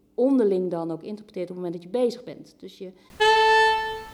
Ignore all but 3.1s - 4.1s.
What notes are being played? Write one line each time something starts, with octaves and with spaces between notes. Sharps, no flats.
A4